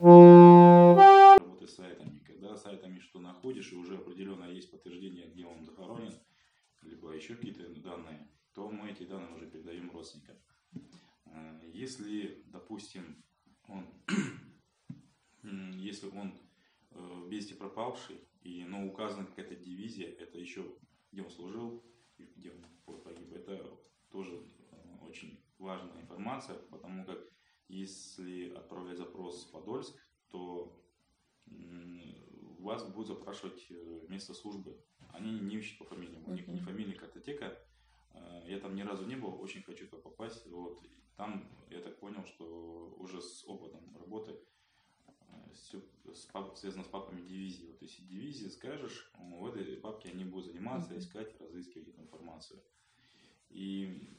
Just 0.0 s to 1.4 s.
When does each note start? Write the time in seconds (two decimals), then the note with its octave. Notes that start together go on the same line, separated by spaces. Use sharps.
0.02 F3
0.97 G4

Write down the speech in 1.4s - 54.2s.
работать с сайтами. Когда сайтами что находишь, и уже определенно есть подтверждение, где он захоронен, либо еще какие-то данные, то мы эти данные уже передаем родственникам. Э, если, допустим, он, если он э, в вести пропавший, и, но указана какая-то дивизия, это еще где он служил, где он погиб, это тоже э, очень важная информация, потому как если отправлять запрос в Подольск, то вас будут запрашивать место службы они не ищут по фамилиям. У них не фамильная картотека. Э, я там ни разу не был, очень хочу туда попасть. Вот. Там я так понял, что уже с опытом работы э, все связано с папами дивизии. Вот если дивизии скажешь, в этой папке они будут заниматься, искать, разыскивать эту информацию. И